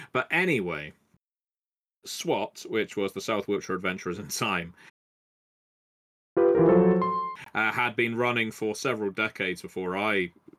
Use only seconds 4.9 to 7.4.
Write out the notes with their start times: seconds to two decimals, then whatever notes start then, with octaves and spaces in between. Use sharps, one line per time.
6.37 F4 G4 B4
6.55 E3 F4 G4 A#4
6.68 F3 F#3 A4 C5
7.02 C6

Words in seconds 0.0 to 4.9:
But anyway, SWAT, which was the South Wiltshire Adventurers in Time,